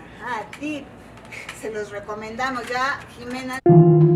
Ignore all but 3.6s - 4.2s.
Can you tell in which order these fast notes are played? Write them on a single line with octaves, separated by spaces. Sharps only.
F4 D#3 E3